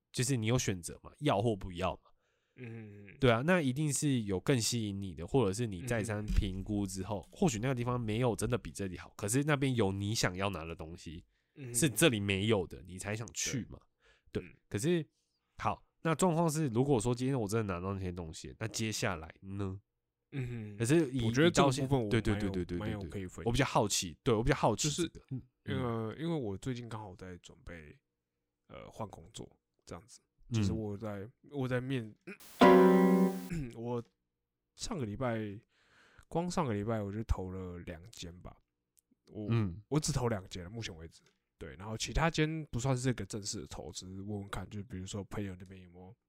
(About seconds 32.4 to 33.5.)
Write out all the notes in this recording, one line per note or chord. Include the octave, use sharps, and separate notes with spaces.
F#3 G3 C4 B4 F5